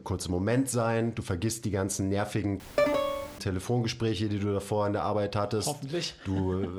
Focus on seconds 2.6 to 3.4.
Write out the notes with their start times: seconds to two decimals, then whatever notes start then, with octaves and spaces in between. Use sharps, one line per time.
2.78 D5
2.86 D4
2.94 C#5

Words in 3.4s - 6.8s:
Telefongespräche, die du davor in der Arbeit hattest. Hoffentlich. Du